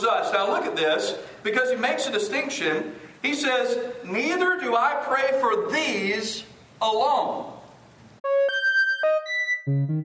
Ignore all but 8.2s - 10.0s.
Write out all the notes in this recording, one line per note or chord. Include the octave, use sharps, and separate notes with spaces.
C#5
G6
D#5
B6
C#3
D#3